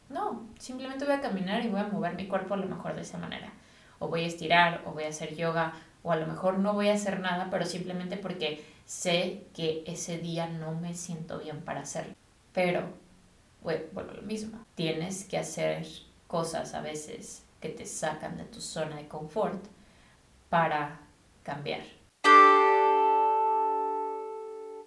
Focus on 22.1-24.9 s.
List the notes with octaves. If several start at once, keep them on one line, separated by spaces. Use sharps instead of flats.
D4 G4 A4